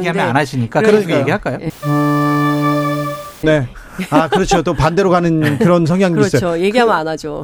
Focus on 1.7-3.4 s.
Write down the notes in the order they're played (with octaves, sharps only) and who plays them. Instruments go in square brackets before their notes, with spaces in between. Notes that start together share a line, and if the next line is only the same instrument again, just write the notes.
[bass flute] D3 [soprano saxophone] D5